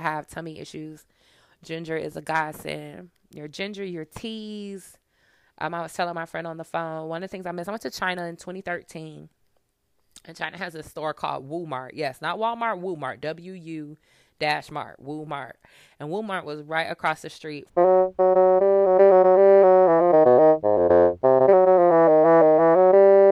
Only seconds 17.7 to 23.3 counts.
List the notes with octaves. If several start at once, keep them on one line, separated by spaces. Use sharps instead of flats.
F3
F#3
F#3
F#3
G3
F#3
G3
F#3
F#3
G3
F#3
E3
F3
D#3
B2
D#3
G#2
F2
F2
C3
C3
G3
F#3
F#3
F3
E3
D#3
E3
D#3
E3
F#3
G3